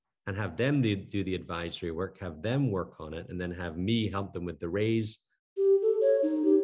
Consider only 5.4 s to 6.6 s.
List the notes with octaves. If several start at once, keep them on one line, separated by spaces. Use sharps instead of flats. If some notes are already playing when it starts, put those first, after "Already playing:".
G4
A4
C#5
D#4
G4